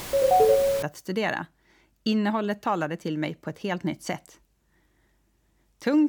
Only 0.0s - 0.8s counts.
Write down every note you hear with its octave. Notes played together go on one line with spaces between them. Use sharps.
C#5
C5
F#5
A4
C#5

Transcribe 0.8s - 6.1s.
att studera. Innehållet talade till mig på ett helt nytt sätt. Tung